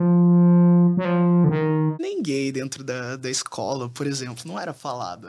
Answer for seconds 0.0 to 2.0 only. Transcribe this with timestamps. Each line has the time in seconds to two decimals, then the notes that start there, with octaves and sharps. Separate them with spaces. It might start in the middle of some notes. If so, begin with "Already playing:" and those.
Already playing: F3
0.97 F#3
1.05 F3
1.44 D3
1.49 D#3